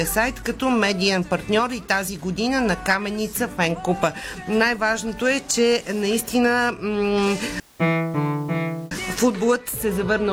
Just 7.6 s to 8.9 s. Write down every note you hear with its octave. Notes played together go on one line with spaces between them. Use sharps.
E3
D3
E3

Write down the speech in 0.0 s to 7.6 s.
сайт като медиен партньор и тази година на Каменица Фен Купа. Най-важното е, че наистина м-